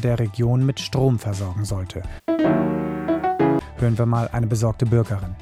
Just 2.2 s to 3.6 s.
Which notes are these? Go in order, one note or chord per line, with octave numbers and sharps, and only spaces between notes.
E4
D#4
D#2 D#3 F#3 E4
E4
F#4
C#3 E3 G#4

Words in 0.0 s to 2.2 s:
der Region mit Strom versorgen sollte.